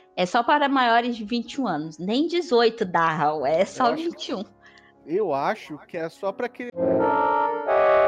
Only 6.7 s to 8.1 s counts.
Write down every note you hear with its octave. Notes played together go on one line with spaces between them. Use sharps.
F#2 A2 F3
D4 A4 A#4
G4 C#5 D#5 E5 F#5 G#5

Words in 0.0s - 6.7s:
É só para maiores de 21 anos. Nem 18 dá, Raul. É só eu 21. Acho, eu acho que é só para